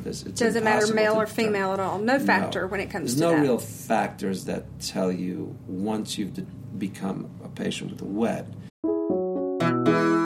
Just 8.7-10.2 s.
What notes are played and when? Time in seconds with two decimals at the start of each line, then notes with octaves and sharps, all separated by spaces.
8.84 E4 G#4
9.10 F#3
9.35 C#4 F#4
9.60 B2 E3
9.86 E3 G#3 B3 E4 G#4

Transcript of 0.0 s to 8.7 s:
This it doesn't matter male or female at all. No factor no. when it comes to There's no that. real factors that tell you once you've become a patient with a wet